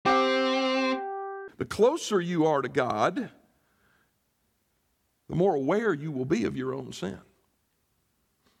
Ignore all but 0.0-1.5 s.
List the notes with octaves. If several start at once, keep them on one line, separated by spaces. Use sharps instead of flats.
C4 G4 F#5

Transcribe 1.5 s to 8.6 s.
The closer you are to God, the more aware you will be of your own sin.